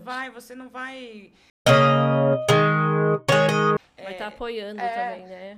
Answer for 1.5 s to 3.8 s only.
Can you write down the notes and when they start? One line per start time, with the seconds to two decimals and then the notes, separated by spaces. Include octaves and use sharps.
1.66 C#3 A#3 D#5
2.49 D#3 G#3
3.28 D#3 G#3 C#5
3.49 D#5